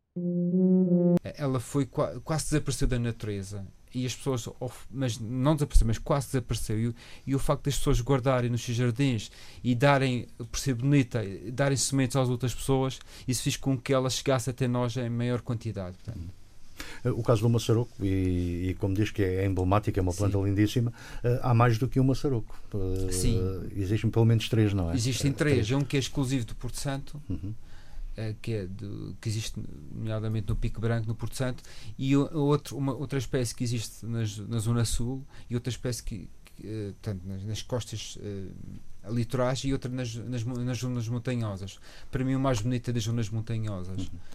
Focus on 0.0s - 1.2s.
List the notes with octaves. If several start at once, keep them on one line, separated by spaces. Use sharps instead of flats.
F3
F#3
F3